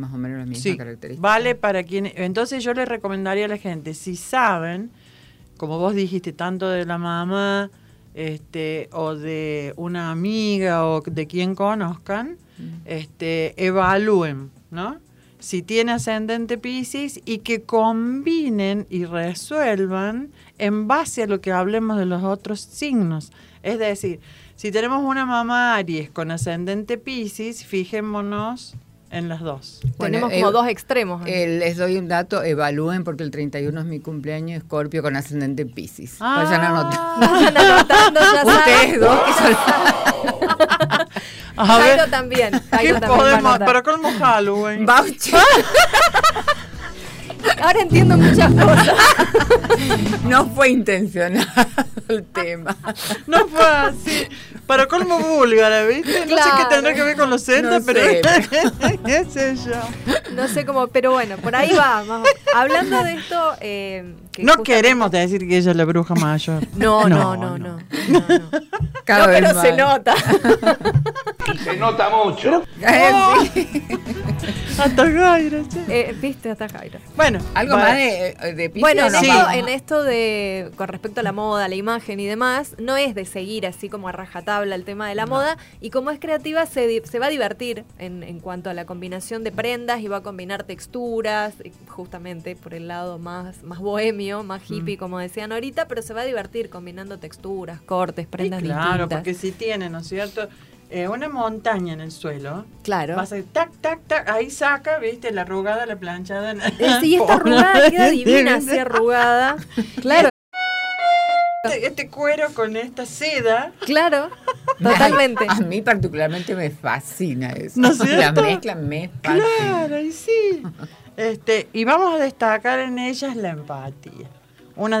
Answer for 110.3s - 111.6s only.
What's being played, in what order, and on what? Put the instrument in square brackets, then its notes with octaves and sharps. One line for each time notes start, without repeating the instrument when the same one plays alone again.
[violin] F#5
F5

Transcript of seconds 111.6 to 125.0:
Este, este cuero con esta seda. claro, totalmente. A mí particularmente me fascina eso. ¿No es La mezcla me fascina. Claro, y sí. Este, y vamos a destacar en ellas la empatía. Una